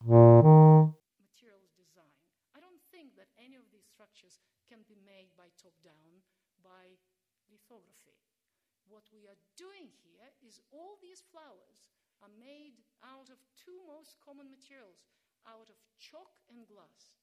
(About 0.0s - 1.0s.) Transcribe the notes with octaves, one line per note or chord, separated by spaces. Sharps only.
A#2
D#3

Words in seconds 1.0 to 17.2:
materials design. I don't think that any of these structures can be made by top down, by lithography. What we are doing here is all these flowers are made out of two most common materials, out of chalk and glass.